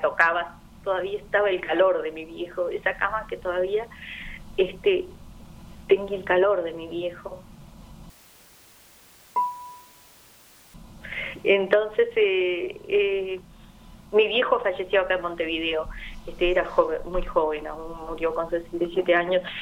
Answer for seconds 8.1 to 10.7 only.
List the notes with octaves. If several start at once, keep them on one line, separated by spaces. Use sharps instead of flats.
B5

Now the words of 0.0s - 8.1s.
tocaba todavía estaba el calor de mi viejo, esa cama que todavía este tenía el calor de mi viejo.